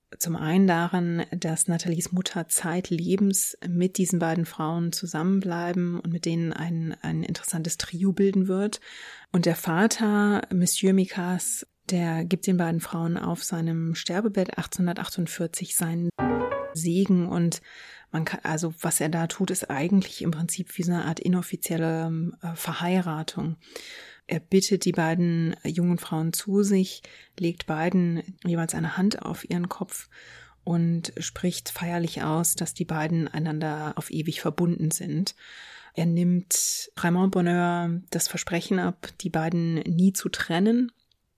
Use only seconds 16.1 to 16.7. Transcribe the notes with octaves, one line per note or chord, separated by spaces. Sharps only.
E1 E2 C#3 G4
A#4
B4
C#5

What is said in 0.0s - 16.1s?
zum einen daran, dass Nathalies Mutter zeitlebens mit diesen beiden Frauen zusammenbleiben und mit denen ein, ein interessantes Trio bilden wird. Und der Vater, Monsieur Mikas, der gibt den beiden Frauen auf seinem Sterbebett 1848 seinen